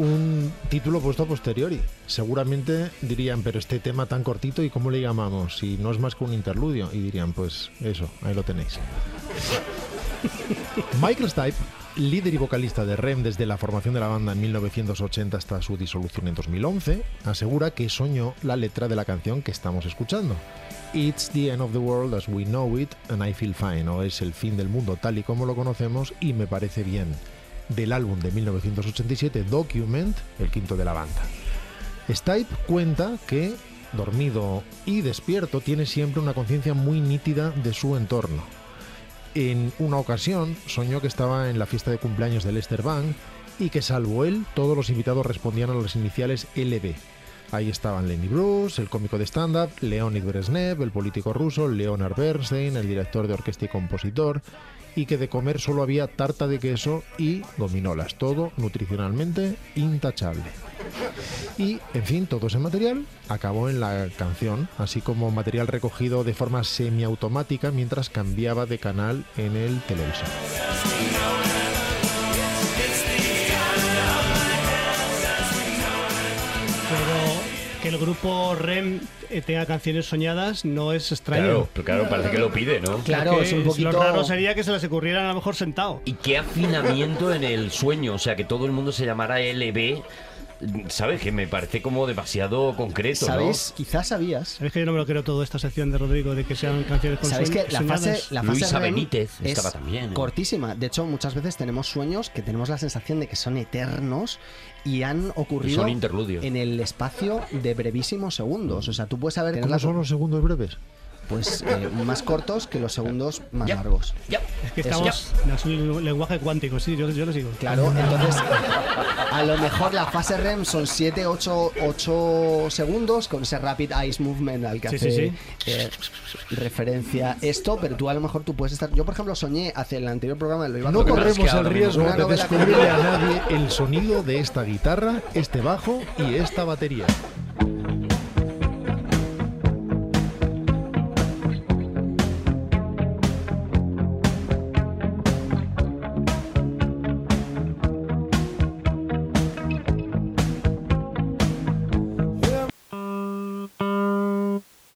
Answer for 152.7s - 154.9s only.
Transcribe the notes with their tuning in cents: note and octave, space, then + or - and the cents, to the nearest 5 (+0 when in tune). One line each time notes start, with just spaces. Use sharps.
G3 +25
G3 +40